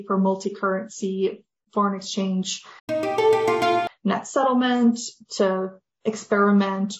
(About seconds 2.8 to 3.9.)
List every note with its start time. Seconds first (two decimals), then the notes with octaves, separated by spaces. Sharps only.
2.89 D#4
3.03 G4
3.18 A4
3.33 G4
3.48 F4
3.62 F4